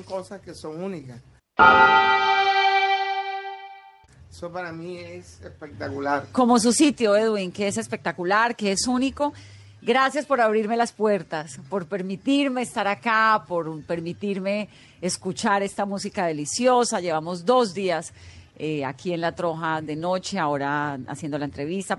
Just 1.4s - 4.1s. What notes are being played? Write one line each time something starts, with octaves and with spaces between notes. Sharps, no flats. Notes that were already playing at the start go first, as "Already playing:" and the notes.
G4 G5 A5 D#6 F6